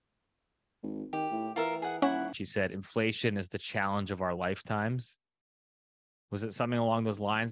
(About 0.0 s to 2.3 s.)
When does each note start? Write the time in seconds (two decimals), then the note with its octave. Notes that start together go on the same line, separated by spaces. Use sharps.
0.83 G#1
1.13 D#3 G4
1.31 A2
1.56 E3 F4 A#4 E5
1.82 G#4 F#5
2.02 D#1 C#4 E4 F#5